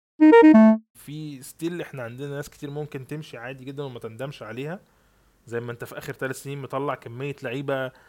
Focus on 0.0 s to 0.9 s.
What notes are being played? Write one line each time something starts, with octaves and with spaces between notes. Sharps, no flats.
D#4
A#4
D#4
A3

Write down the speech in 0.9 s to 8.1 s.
في still إحنا عندنا ناس كتير ممكن تمشي عادي جدا وما تندمش عليها. زي ما أنت في آخر ثلاث سنين مطلع كمية لعيبة